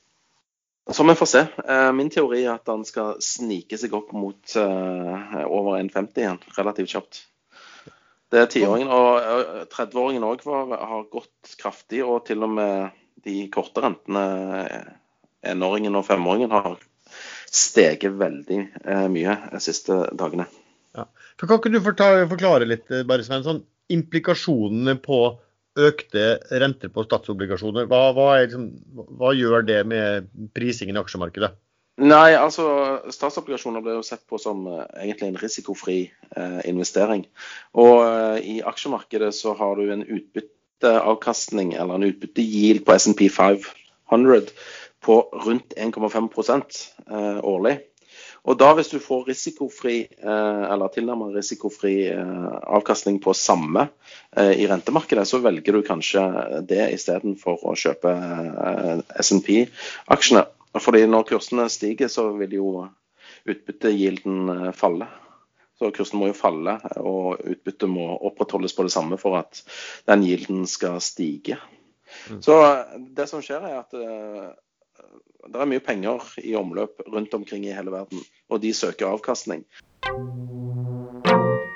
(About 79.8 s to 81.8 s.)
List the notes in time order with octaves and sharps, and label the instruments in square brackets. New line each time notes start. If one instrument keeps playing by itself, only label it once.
[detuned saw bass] D#1 [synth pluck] G4 C5
[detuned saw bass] B2
[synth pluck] F3 F#3 A#3 [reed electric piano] A4 C5 [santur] A#5 D6